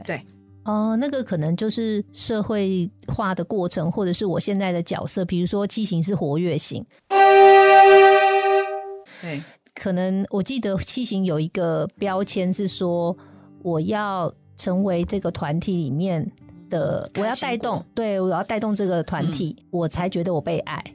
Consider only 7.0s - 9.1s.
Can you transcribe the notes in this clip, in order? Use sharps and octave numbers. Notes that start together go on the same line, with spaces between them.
G4 D#5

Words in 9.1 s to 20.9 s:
对，可能我记得七型有一个标签是说，我要成为这个团体里面的，我要带动，对我要带动这个团体，我才觉得我被爱。